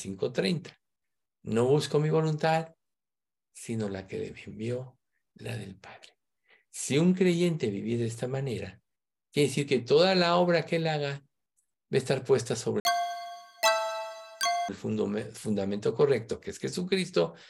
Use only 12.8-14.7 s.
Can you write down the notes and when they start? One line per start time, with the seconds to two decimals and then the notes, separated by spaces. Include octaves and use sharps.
12.85 F5 C#6 G6
13.63 E5 A5 C#6 E6 G6
14.41 F5 C#6 G6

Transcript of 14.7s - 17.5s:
el fundamento correcto, que es Jesucristo,